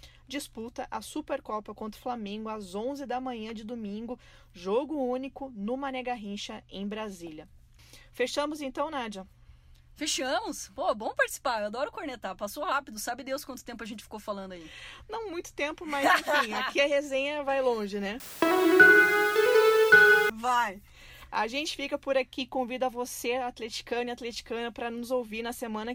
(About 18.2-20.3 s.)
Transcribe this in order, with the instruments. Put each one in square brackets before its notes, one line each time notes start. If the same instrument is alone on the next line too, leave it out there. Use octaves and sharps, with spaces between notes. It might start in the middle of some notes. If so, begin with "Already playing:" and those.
[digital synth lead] E4
F#4
E4
F#4
[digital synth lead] G#4 [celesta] F#6
[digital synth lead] A4
B4
A4
[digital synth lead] G#4 [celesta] F#6